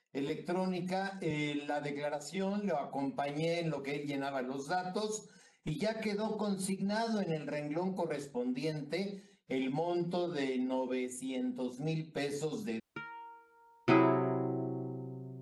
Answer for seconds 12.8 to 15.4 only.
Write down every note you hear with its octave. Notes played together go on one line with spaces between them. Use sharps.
A#4
C3 F#3 E4 G#4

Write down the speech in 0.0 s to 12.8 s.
electrónica eh, la declaración, lo acompañé en lo que él llenaba los datos y ya quedó consignado en el renglón correspondiente el monto de 900 mil pesos de